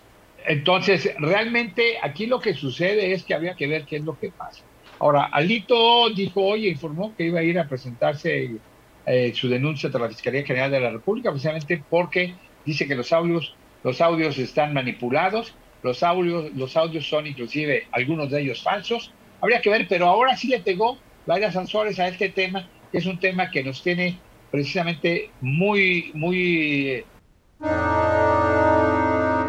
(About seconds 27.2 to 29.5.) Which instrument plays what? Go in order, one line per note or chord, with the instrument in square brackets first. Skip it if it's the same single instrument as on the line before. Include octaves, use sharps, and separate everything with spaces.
[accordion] F2 A2 D4 D#4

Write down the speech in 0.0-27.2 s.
Entonces, realmente aquí lo que sucede es que había que ver qué es lo que pasa. Ahora, Alito dijo hoy, informó que iba a ir a presentarse eh, su denuncia ante la Fiscalía General de la República, precisamente porque dice que los audios, los audios están manipulados, los audios, los audios son inclusive algunos de ellos falsos. Habría que ver, pero ahora sí le pegó varias sanciones a este tema, que es un tema que nos tiene precisamente muy, muy eh,